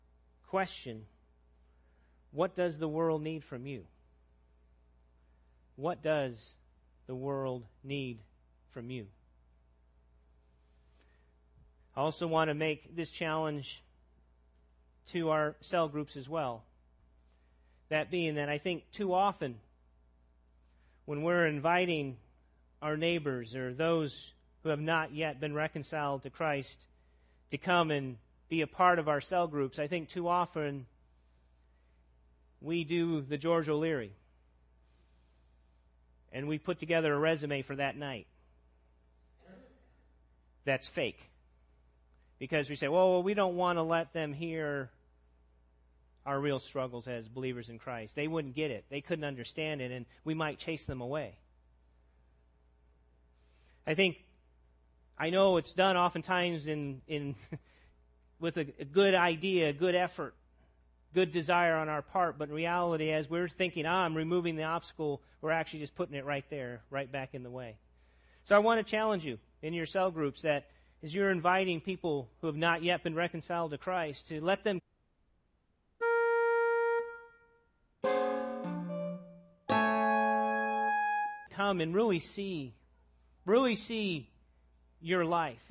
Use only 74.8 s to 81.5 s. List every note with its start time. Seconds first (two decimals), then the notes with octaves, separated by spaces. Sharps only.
76.02 A#4
78.04 A#3 G#4 C5 C#5 F#5
78.64 F3 D4
78.89 D5
79.69 A3 C#5 G#5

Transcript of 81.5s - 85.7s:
come and really see, really see your life.